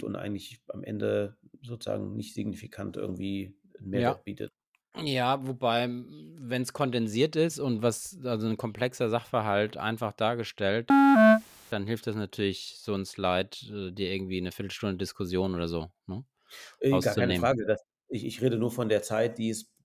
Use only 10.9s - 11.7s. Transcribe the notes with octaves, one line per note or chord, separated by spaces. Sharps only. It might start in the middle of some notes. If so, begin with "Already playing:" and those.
Already playing: C#4
A3